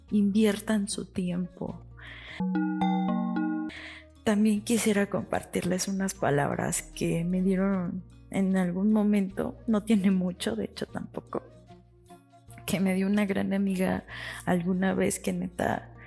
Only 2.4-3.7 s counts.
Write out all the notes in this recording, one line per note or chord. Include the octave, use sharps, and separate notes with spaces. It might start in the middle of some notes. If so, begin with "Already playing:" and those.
Already playing: F#3
D#4
F#3 G5
A#3
D#4